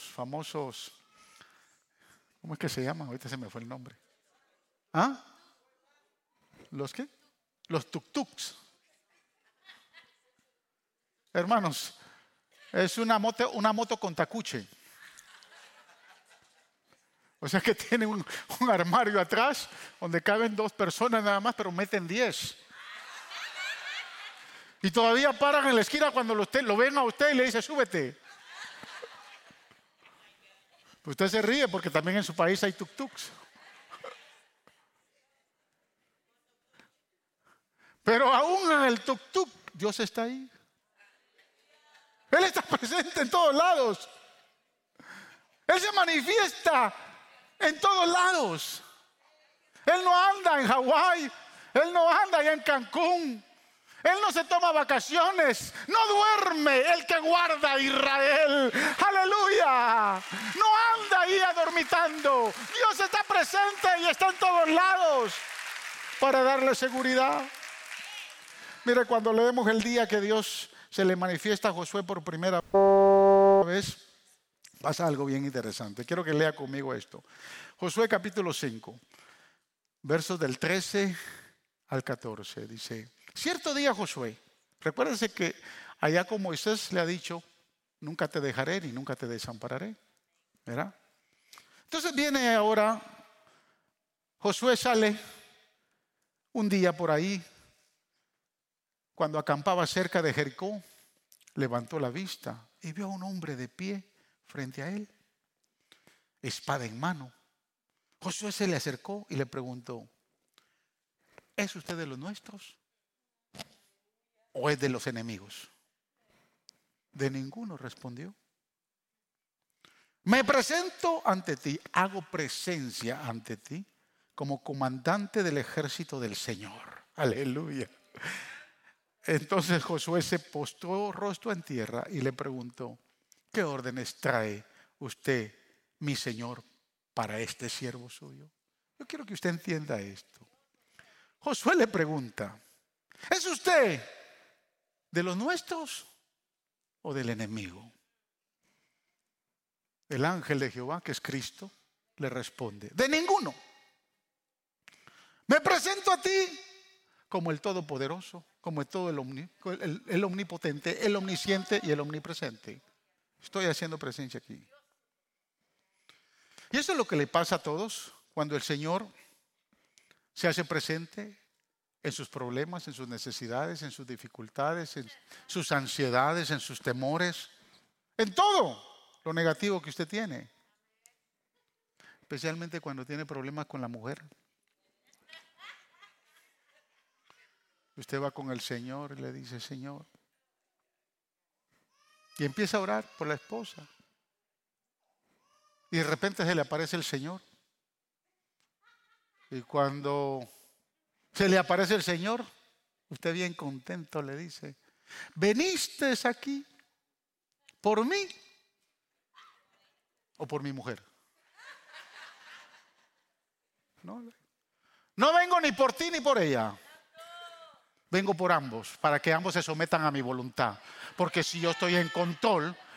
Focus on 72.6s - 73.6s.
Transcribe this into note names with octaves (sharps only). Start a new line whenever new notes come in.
G3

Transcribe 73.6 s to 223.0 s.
vez, pasa algo bien interesante. Quiero que lea conmigo esto. Josué capítulo 5, versos del 13 al 14. Dice, cierto día Josué, recuérdense que allá como Moisés le ha dicho, nunca te dejaré ni nunca te desampararé. ¿Verdad? Entonces viene ahora, Josué sale un día por ahí, cuando acampaba cerca de Jericó, levantó la vista y vio a un hombre de pie frente a él, espada en mano. Josué se le acercó y le preguntó, ¿es usted de los nuestros o es de los enemigos? De ninguno respondió. Me presento ante ti, hago presencia ante ti como comandante del ejército del Señor. Aleluya. Entonces Josué se postró rostro en tierra y le preguntó, ¿qué órdenes trae usted, mi Señor, para este siervo suyo? Yo quiero que usted entienda esto. Josué le pregunta, ¿es usted de los nuestros o del enemigo? El ángel de Jehová, que es Cristo, le responde, de ninguno. Me presento a ti como el Todopoderoso, como el, todo el, el, omnipotente, el omnisciente y el omnipresente. Estoy haciendo presencia aquí. Y eso es lo que le pasa a todos cuando el Señor se hace presente en sus problemas, en sus necesidades, en sus dificultades, en sus ansiedades, en sus temores, en todo lo negativo que usted tiene. Especialmente cuando tiene problemas con la mujer. Usted va con el Señor y le dice, Señor. Y empieza a orar por la esposa. Y de repente se le aparece el Señor. Y cuando se le aparece el Señor, usted bien contento le dice, veniste aquí por mí o por mi mujer. No, no vengo ni por ti ni por ella. Vengo por ambos, para que ambos se sometan a mi voluntad. Porque si yo estoy en control,